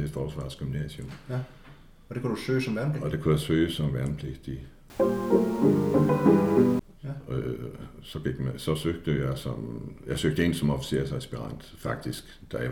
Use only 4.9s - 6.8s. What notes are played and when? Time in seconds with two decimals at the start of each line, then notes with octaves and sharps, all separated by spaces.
4.99 A#2 G3 C5
5.30 A#2 F#3 A3 A#4
5.62 G2 D3 F3 G#3
5.94 D#2 D3 G3 C5
6.09 B4
6.25 G2 E3 G#3
6.56 B2 G3